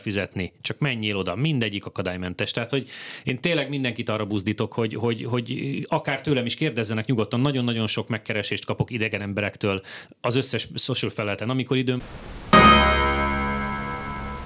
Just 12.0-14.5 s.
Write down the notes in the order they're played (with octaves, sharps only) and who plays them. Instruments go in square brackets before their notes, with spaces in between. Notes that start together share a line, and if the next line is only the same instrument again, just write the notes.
[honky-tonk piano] C#2 [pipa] D#5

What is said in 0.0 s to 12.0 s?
fizetni, csak menjél oda, mindegyik akadálymentes. Tehát, hogy én tényleg mindenkit arra buzdítok, hogy, hogy, hogy akár tőlem is kérdezzenek nyugodtan, nagyon-nagyon sok megkeresést kapok idegen emberektől az összes social felületen. Amikor időm